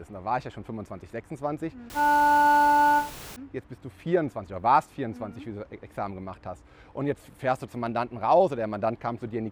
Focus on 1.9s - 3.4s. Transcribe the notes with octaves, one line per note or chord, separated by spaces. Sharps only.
D4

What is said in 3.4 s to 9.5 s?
Jetzt bist du 24 oder warst 24, wie du das Examen gemacht hast. Und jetzt fährst du zum Mandanten raus oder der Mandant kam zu dir in die